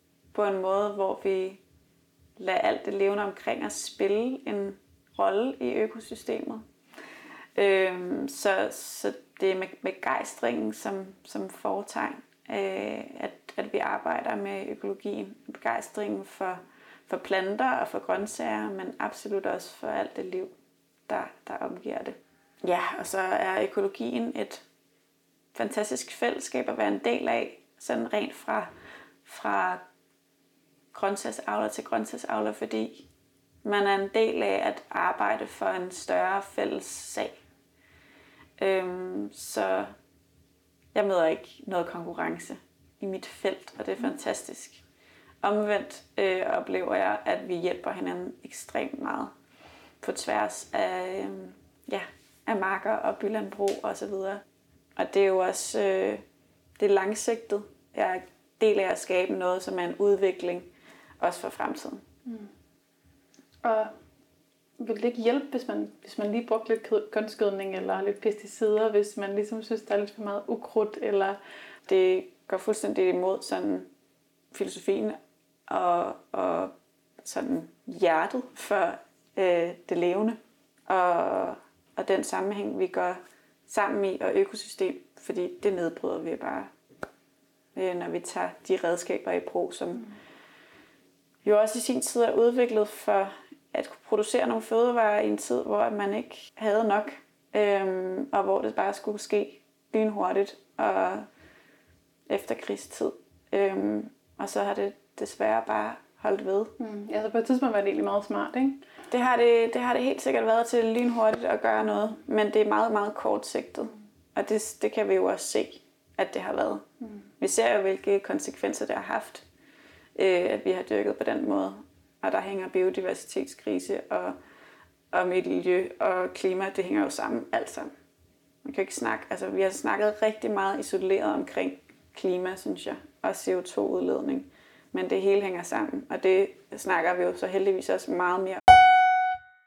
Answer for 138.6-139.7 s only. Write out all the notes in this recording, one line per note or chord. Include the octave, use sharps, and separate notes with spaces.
F#5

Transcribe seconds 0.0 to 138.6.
på en måde, hvor vi lader alt det levende omkring os spille en rolle i økosystemet. Øhm, så, så det er med begejstringen som, som foretegn, øh, at, at vi arbejder med økologien. Begejstringen for, for planter og for grøntsager, men absolut også for alt det liv, der, der omgiver det. Ja, og så er økologien et fantastisk fællesskab at være en del af, sådan rent fra, fra grøntsagsavler til grøntsagsavler, fordi man er en del af at arbejde for en større fælles sag. Øhm, så jeg møder ikke noget konkurrence i mit felt, og det er fantastisk. Omvendt øh, oplever jeg, at vi hjælper hinanden ekstremt meget på tværs af, øh, ja, af marker og bylandbrug og så videre. Og det er jo også øh, det er langsigtet. Jeg er del af at skabe noget, som er en udvikling, også for fremtiden. Og vil det ikke hjælpe, hvis man, hvis man lige brugte lidt kunstgødning eller lidt pesticider, hvis man ligesom synes, der er lidt for meget ukrudt, eller Det går fuldstændig imod sådan filosofien og, og sådan hjertet for øh, det levende. Og, og den sammenhæng, vi går sammen i, og økosystem, fordi det nedbryder vi bare, øh, når vi tager de redskaber i brug, som jo også i sin tid er udviklet for at kunne producere nogle fødevarer i en tid, hvor man ikke havde nok, øhm, og hvor det bare skulle ske lynhurtigt og efter krigstid. Øhm, og så har det desværre bare holdt ved. mm, altså på et tidspunkt var det egentlig meget smart, ikke? Det har det, det har det helt sikkert været til lynhurtigt at gøre noget, men det er meget, meget kortsigtet. Og det, det kan vi jo også se, at det har været. Mm. Vi ser jo, hvilke konsekvenser det har haft, øh, at vi har dyrket på den måde. Og der hænger biodiversitetskrise og, og miljø og klima, det hænger jo sammen alt sammen. Man kan ikke snakke, altså vi har snakket rigtig meget isoleret omkring klima, synes jeg, og CO2-udledning. Men det hele hænger sammen, og det snakker vi jo så heldigvis også meget mere